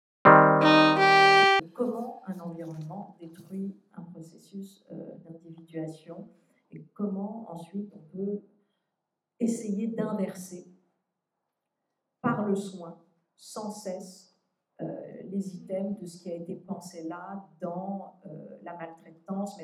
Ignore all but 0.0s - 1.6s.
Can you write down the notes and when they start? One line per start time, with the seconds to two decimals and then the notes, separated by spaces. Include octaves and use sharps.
0.25 D#3 G3 C4
0.62 D#4
0.99 G4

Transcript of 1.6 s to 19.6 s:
comment un environnement détruit un processus euh, d'individuation et comment ensuite on peut essayer d'inverser par le soin sans cesse euh, les items de ce qui a été pensé là dans la maltraitance, mais